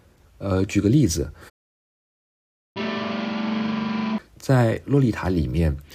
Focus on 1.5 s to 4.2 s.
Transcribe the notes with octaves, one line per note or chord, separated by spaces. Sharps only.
G3 A3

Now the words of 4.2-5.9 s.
在《洛丽塔》里面，